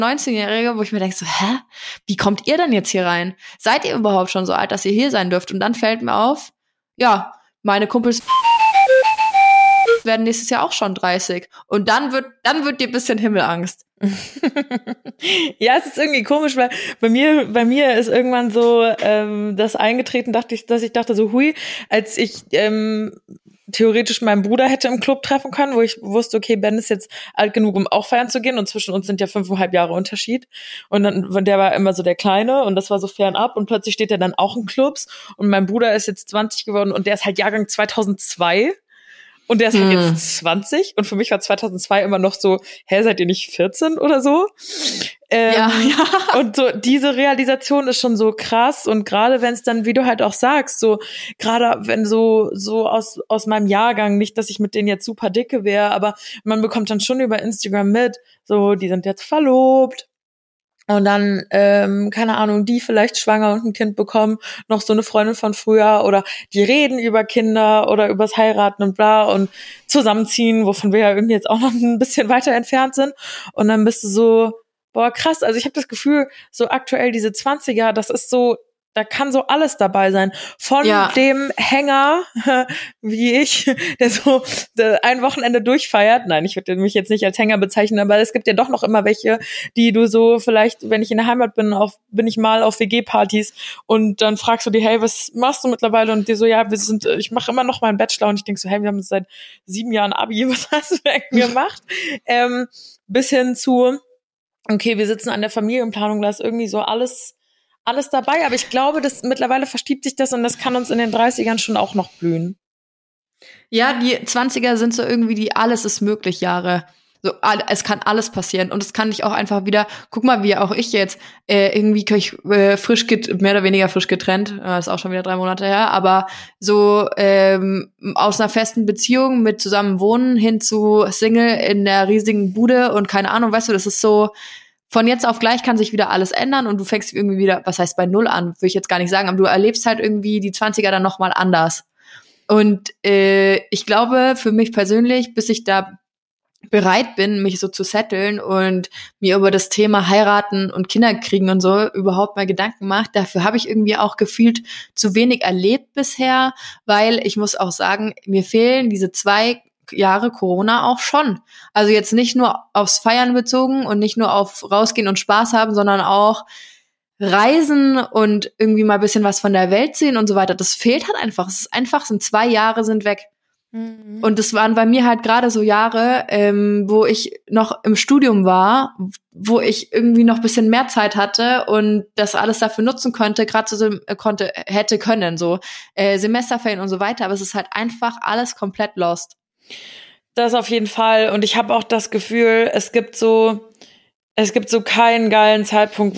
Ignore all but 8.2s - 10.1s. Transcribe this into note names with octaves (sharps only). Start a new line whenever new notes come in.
C6
A#5
A5
G5
C5
A5
A5
G5
A#4